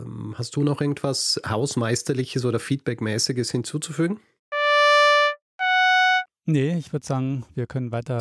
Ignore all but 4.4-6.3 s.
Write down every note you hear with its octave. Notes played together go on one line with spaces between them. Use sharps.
D5
F#5